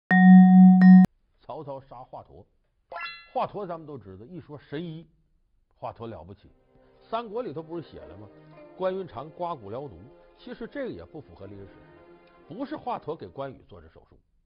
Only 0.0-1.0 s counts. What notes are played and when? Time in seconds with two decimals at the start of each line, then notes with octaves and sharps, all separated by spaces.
0.11 F#3
0.81 F#3